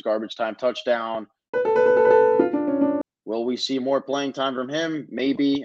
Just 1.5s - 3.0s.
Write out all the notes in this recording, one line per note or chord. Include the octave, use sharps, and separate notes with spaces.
B4
A4
B4
B4
A4
B4
A4
F4
D4
C#4
D4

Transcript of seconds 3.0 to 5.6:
Will we see more playing time from him? Maybe.